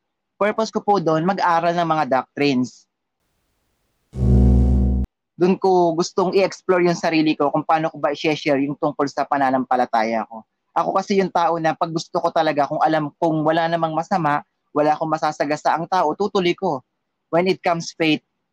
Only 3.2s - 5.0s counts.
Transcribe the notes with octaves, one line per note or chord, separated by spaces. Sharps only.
C2 B2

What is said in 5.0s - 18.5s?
Doon ko gustong i-explore yung sarili ko kung paano ko ba i-share yung tungkol sa pananampalataya ko. Ako kasi yung tao na pag gusto ko talaga, kung alam kung wala namang masama, wala akong masasagasa ang tao, tutuloy ko. When it comes faith,